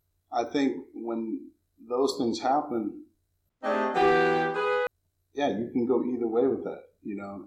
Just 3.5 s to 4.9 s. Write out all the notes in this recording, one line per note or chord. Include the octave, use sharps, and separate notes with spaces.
A3 C4 D4 D#4 G4 G#4
E3 F#3 B3 G4
G#4 B4